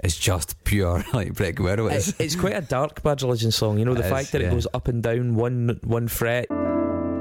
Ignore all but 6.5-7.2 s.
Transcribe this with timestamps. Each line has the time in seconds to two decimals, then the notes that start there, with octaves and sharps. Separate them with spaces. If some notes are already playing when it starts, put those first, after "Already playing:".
Already playing: F2 A3 D4 E4
6.64 F2 E4
6.90 F2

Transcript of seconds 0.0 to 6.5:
is just pure like Brett Gurewitz. is. It- it's quite a dark Bad Religion song. You know, the It fact is, that yeah. it goes up and down one one fret.